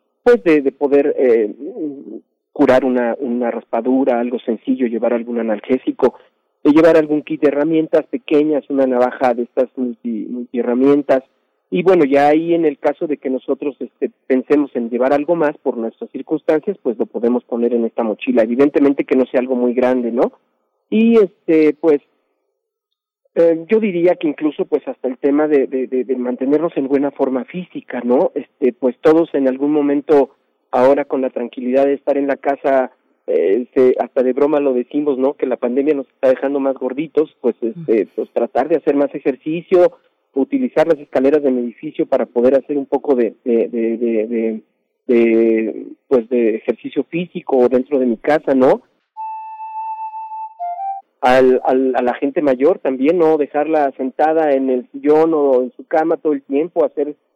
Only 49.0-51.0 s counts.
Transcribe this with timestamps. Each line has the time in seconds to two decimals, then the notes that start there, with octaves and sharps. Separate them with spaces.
49.17 A5
50.59 F5
50.77 G5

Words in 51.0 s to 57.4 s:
Al, al, a la gente mayor también, no dejarla sentada en el sillón o en su cama todo el tiempo, hacer